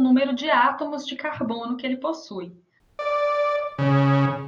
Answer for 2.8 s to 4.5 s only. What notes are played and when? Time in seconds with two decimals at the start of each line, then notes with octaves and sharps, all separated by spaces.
2.99 D5
3.78 C#3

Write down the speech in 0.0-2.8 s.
o número de átomos de carbono que ele possui.